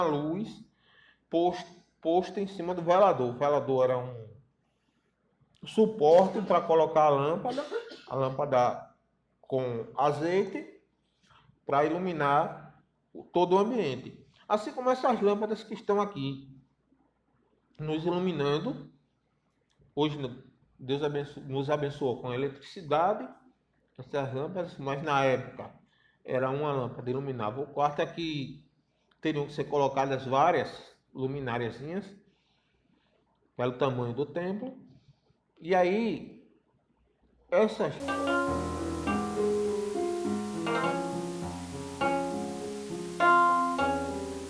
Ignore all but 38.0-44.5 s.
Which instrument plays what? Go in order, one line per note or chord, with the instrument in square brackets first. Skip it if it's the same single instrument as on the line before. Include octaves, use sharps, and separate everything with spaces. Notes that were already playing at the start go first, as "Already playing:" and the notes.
Already playing: [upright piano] F2 C#4
[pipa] G4
[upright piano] C#4
[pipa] F4
[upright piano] E1
E3
[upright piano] G#2 [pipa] G4
[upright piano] G#3
G3
F4
G#2
E3
[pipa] A#3
C4
[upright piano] F3 [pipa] C#4
[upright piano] F3
F2
C#3
[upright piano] F3 [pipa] C#4
[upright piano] G#2
G#3
F3
[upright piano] C4 [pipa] F4
[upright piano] C4
[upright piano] E2 [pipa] C#4
[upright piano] G3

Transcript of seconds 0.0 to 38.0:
luz posta, em cima do velador. O velador era um suporte para colocar a lâmpada, a lâmpada com azeite para iluminar todo o ambiente. Assim como essas lâmpadas que estão aqui nos iluminando. Hoje Deus nos abençoou com eletricidade, essas lâmpadas, mas na época era uma lâmpada iluminava o quarto aqui teriam que ser colocadas várias lumináriazinhas pelo tamanho do templo. E aí essas